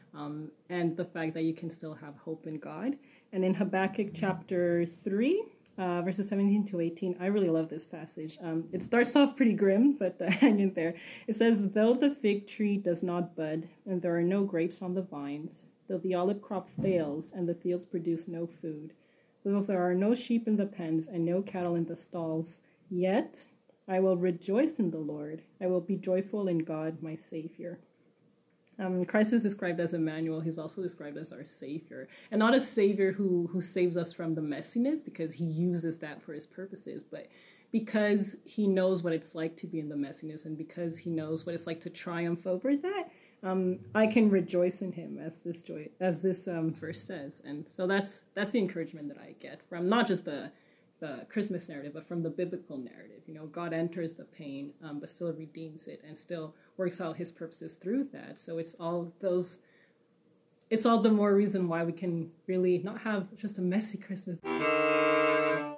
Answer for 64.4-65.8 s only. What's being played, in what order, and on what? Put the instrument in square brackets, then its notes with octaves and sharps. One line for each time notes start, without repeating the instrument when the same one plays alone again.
[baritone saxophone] E2 [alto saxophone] G4
[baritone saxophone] D3 [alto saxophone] D#3
[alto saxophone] D4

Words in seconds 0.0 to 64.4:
um, and the fact that you can still have hope in God. And in Habakkuk chapter 3, uh, verses 17 to 18, I really love this passage. Um, it starts off pretty grim, but uh, hang in there. It says, Though the fig tree does not bud, and there are no grapes on the vines, though the olive crop fails, and the fields produce no food, though there are no sheep in the pens, and no cattle in the stalls, yet I will rejoice in the Lord. I will be joyful in God, my Savior. Um, Christ is described as Emmanuel. He's also described as our Savior, and not a Savior who who saves us from the messiness because He uses that for His purposes, but because He knows what it's like to be in the messiness, and because He knows what it's like to triumph over that. Um, I can rejoice in Him, as this joy, as this um, verse says, and so that's that's the encouragement that I get from not just the the Christmas narrative, but from the biblical narrative. You know, God enters the pain, um, but still redeems it and still works out his purposes through that. So it's all those, it's all the more reason why we can really not have just a messy Christmas,